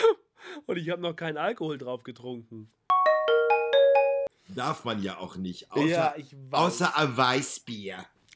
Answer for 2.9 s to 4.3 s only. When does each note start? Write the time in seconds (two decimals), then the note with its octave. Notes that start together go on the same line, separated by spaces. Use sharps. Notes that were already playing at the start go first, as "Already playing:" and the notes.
Already playing: F#5 C#6
3.06 D#5
3.28 A#4
3.50 G#5
3.73 C#5
3.95 G#5